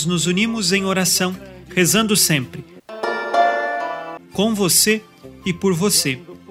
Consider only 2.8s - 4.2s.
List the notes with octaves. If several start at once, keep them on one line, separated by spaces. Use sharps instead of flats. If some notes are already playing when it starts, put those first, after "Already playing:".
A3
A#4 D5
D4 D5 F5
E3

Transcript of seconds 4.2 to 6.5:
com você e por você.